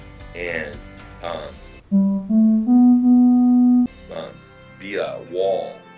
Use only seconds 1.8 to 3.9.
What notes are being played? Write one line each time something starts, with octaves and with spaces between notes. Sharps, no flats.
G3
A3
B3
B3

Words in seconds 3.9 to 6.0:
um, be a wall